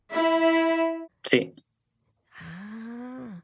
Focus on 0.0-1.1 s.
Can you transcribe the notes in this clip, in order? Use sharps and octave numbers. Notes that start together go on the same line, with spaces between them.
E4